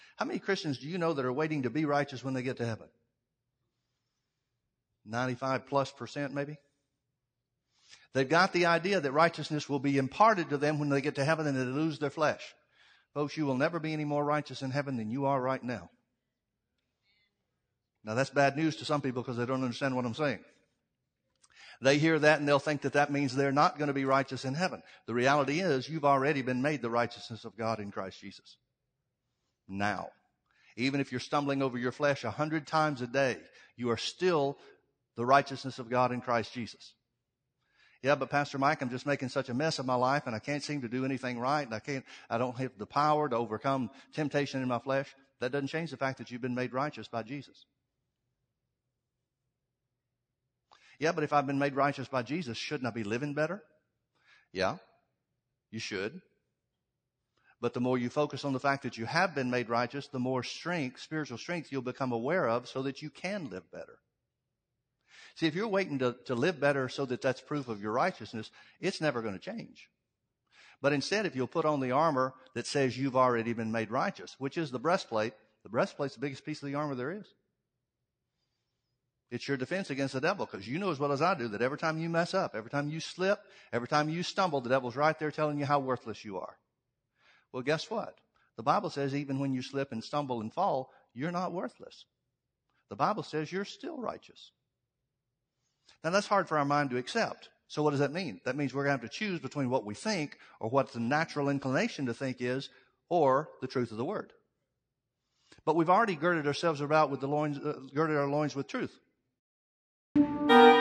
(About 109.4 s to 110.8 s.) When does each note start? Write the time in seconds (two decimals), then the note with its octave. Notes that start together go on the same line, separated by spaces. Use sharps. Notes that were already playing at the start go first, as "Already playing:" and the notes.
110.16 D4
110.50 B3 A#4 G5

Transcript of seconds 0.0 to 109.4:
How many Christians do you know that are waiting to be righteous when they get to heaven? 95 plus percent maybe? They've got the idea that righteousness will be imparted to them when they get to heaven and they lose their flesh. Folks, you will never be any more righteous in heaven than you are right now. Now that's bad news to some people because they don't understand what I'm saying. They hear that and they'll think that that means they're not going to be righteous in heaven. The reality is you've already been made the righteousness of God in Christ Jesus. Now. Even if you're stumbling over your flesh a hundred times a day, you are still the righteousness of God in Christ Jesus. Yeah, but Pastor Mike, I'm just making such a mess of my life and I can't seem to do anything right and I can't, I don't have the power to overcome temptation in my flesh. That doesn't change the fact that you've been made righteous by Jesus. Yeah, but if I've been made righteous by Jesus, shouldn't I be living better? Yeah, you should. But the more you focus on the fact that you have been made righteous, the more strength, spiritual strength you'll become aware of so that you can live better. See, if you're waiting to, to live better so that that's proof of your righteousness, it's never going to change. But instead, if you'll put on the armor that says you've already been made righteous, which is the breastplate, the breastplate's the biggest piece of the armor there is. It's your defense against the devil because you know as well as I do that every time you mess up, every time you slip, every time you stumble, the devil's right there telling you how worthless you are. Well, guess what? The Bible says even when you slip and stumble and fall, you're not worthless. The Bible says you're still righteous. Now that's hard for our mind to accept. So what does that mean? That means we're going to have to choose between what we think or what the natural inclination to think is or the truth of the word. But we've already girded ourselves about with the loins, uh, girded our loins with truth.